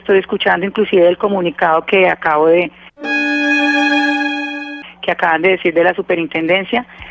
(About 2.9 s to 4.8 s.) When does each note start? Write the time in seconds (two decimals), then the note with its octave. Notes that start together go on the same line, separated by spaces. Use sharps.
3.01 D4 G#5